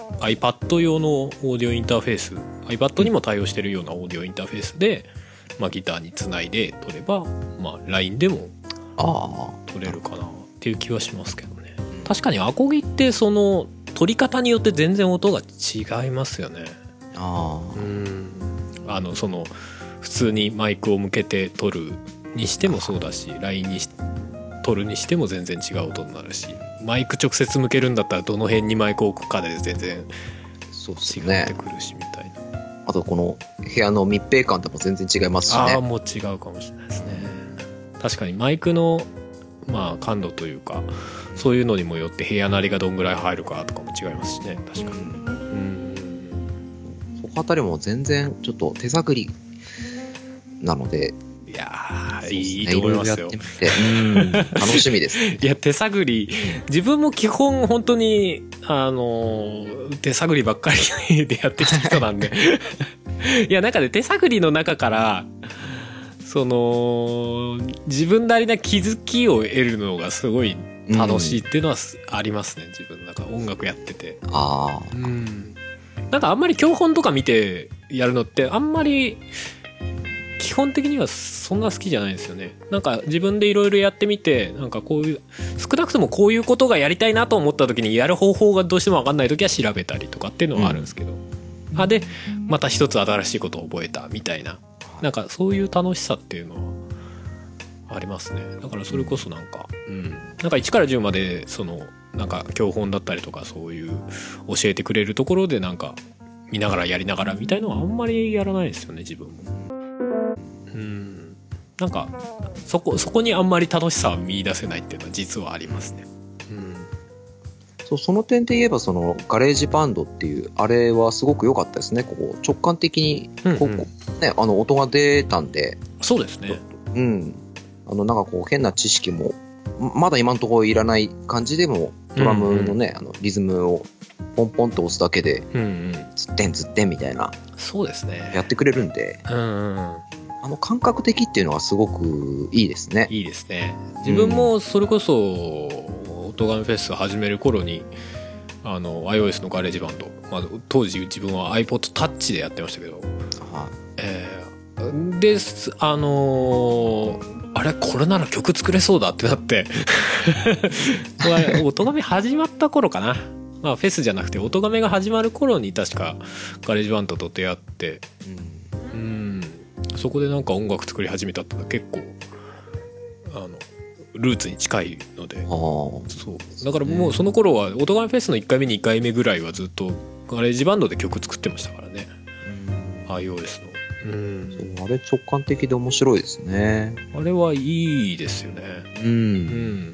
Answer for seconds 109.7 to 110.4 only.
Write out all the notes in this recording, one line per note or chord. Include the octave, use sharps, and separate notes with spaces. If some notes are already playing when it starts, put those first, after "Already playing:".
Already playing: C4
B3
A3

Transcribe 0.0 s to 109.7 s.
iPad 用のオーディオインターフェース iPad にも対応してるようなオーディオインターフェースで、まあ、ギターにつないで撮れば、まあ、LINE でも あ撮れるかなっていう気はしますけどね。確かにアコギってその撮り方によって全然音が違いますよね。あ、ああ。うん。あのその普通にマイクを向けて撮る にしてもそうだし LINE にし 撮るにしても全然違う音になるしマイク直接向けるんだったらどの辺にマイクを置くかで全然違っね。て。くるしみたいな、あと、この部屋の密閉感とも全然違いますしね。ああもう違うかもしれないですね確かにマイクのまあ感度というかそういうのにもよって部屋なりがどんぐらい入るかとかも違いますしね。確かに。うん。そこあたりも全然ちょっと手探りなので、いやーいいね。と思いますよ。ろろやってみて、うん、楽しみです。ね。いや、手探り、自分も基本本当に、あの、手探りばっかりでやってきた人なんで。いや、なんかね、手探りの中から、その、自分なりな気づきを得るのがすごい楽しいっていうのはすありますね、自分なんか音楽やってて。ああ、うん。なんかあんまり教本とか見てやるのって、あんまり、基本的にはそんな好きじゃないんですよね。なんか自分でいろいろやってみて、なんかこういう、少なくともこういうことがやりたいなと思った時にやる方法がどうしてもわかんない時は調べたりとかっていうのはあるんですけど。あ、で、また一つ新しいことを覚えたみたいな。なんかそういう楽しさっていうのはありますね。だからそれこそなんか、うん。なんか1から10まで、その、なんか教本だったりとかそういう教えてくれるところでなんか見ながらやりながらみたいのはあんまりやらないですよね、自分も。